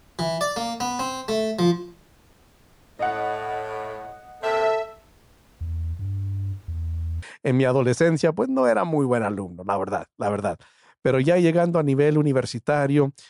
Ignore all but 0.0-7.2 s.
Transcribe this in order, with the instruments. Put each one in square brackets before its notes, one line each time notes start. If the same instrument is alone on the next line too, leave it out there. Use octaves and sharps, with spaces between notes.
[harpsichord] E3
D5
A#3
B3
C4
A3
F3
[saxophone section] A2 [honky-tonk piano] D#5 F#5
[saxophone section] C3 A#3 C4 [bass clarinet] A4 [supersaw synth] E5
[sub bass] E2
G2
E2